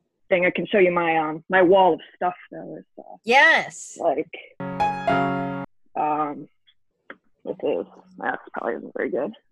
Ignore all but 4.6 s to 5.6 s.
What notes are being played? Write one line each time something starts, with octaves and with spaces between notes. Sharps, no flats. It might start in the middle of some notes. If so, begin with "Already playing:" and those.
Already playing: C#3 F#3 C#4
G#5
C#3 F#3 C#4 F5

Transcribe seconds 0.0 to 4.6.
thing. I can show you my um my wall of stuff though. Is uh, Yes. like